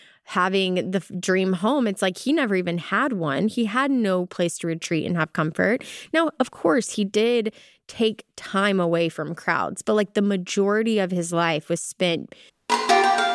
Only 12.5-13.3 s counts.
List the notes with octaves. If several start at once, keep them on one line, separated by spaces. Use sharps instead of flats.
B4 B5 C6
F4 G4
G5
F5